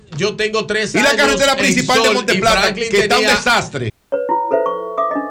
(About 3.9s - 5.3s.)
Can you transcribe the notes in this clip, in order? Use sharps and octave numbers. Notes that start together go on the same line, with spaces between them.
B4 C#5
E4 F4
A4 B4 C5 E5
C#6
E5 D6 D#6
D4 D#5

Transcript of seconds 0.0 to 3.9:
yo tengo tres ¿Y la años. carretera principal de Sol, Monteplata, y Franklin que está un desastre?